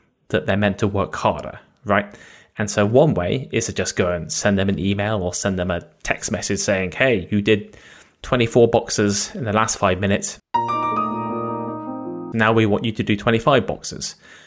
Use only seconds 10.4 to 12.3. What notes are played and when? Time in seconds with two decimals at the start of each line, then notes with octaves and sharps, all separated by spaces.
10.54 A#2 A#5
10.68 D#4 D6
10.83 D6
10.92 A3 D#6
11.11 A#2
11.30 A#2
11.48 D#4
11.68 D#4
11.87 C4
12.05 F3